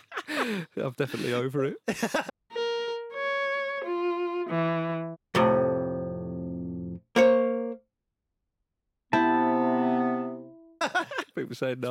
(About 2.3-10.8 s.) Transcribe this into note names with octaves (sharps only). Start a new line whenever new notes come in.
A#4
C#5
F4
E3
F2 A2 C3
A#3 C5 C#5
C3 B3 E4 G5 A5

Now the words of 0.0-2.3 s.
I'm definitely over it.